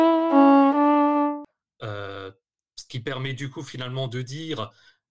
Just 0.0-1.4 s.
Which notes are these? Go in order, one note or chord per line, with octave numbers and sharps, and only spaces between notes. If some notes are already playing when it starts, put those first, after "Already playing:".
Already playing: E4
C#4
D4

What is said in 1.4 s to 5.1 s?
Euh, ce qui permet du coup finalement de dire,